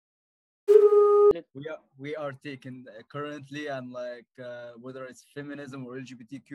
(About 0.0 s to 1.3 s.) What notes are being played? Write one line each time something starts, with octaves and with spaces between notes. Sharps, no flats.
G#4
A4
G#4